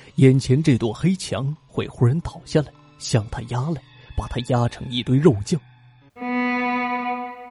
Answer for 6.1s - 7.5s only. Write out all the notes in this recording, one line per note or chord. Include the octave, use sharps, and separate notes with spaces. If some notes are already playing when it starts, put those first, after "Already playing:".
B3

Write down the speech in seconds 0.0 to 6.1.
眼前这堵黑墙会忽然倒下来，向他压来，把他压成一堆肉酱。